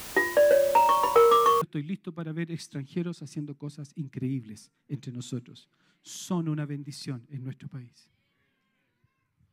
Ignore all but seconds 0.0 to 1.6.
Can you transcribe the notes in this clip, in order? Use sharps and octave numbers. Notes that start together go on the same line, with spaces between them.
F4
D5
C#5
A#5
C#6
B5
A#4
D6
C#6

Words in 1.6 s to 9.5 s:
estoy listo para ver extranjeros haciendo cosas increíbles entre nosotros. Son una bendición en nuestro país.